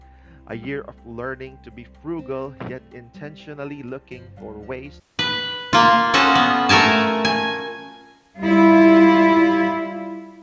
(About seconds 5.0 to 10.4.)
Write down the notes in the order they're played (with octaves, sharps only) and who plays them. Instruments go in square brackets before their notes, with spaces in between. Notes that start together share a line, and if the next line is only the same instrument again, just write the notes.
[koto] B4
A#3 F4
C#4 F4 F#4 A4 D#5
B3
A3 A4 A#4 G#5 A5
G#5
[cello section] G3 E4 F4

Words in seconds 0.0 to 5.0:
A year of learning to be frugal yet intentionally looking for ways